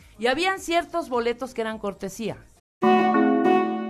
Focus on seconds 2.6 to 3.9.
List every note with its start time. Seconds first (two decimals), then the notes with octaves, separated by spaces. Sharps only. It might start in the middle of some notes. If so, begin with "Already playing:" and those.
2.83 A3 F#4
3.14 C4 E4 G#4
3.45 A3 F#4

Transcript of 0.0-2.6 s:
Y habían ciertos boletos que eran cortesía,